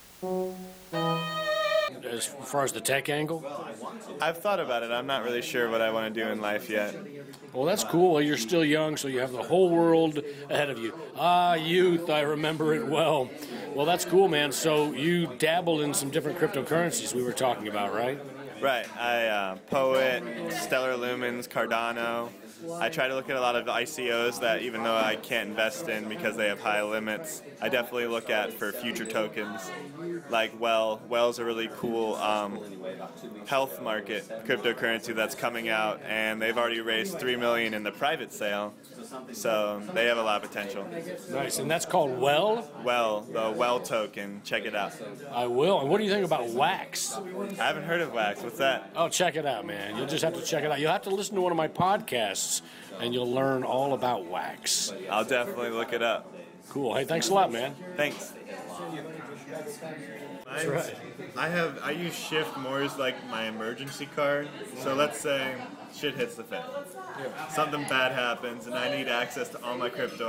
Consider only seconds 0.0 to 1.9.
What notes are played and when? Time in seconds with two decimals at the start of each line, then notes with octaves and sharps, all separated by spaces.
0.23 F#3
0.92 E3 D#5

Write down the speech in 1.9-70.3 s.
as far as the tech angle? I've thought about it. I'm not really sure what I want to do in life yet. Well, that's cool. Well, you're still young, so you have the whole world ahead of you. Ah, youth, I remember it well. Well, that's cool, man. So you dabble in some different cryptocurrencies we were talking about, right? Right. I uh, Poet, Stellar Lumens, Cardano. I try to look at a lot of ICOs that even though I can't invest in because they have high limits, I definitely look at for future tokens. Like Well, Well's a really cool um, health market cryptocurrency that's coming out, and they've already raised three million in the private sale, so they have a lot of potential. Nice. And that's called Well? Well, the Well token, check it out. I will. And what do you think about Wax? I haven't heard of Wax. What's that? Oh, check it out, man. You'll just have to check it out. You'll have to listen to one of my podcasts, and you'll learn all about Wax. I'll definitely look it up. Cool. Hey, thanks a lot, man. Thanks. That's right. I have I use Shift more as like my emergency card. So let's say shit hits the fan. Something bad happens and I need access to all my crypto.